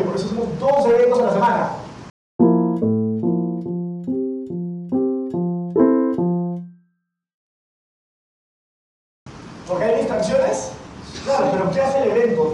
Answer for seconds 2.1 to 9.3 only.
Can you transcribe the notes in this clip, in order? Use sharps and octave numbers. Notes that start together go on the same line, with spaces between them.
F3 A#3 E4
A2
F3 A#3 E4
F3
C4 G4
F3
C4 G4
F3
C4 E4 A4
F3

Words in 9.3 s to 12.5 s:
Porque hay distracciones. Claro, pero ¿qué hace el evento?